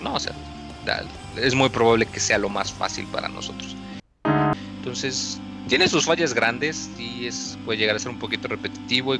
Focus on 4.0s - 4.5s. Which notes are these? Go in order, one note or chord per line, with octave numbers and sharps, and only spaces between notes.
D2 D3 G#3 D#4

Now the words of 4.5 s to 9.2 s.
Entonces, tiene sus fallas grandes, y es, puede llegar a ser un poquito repetitivo y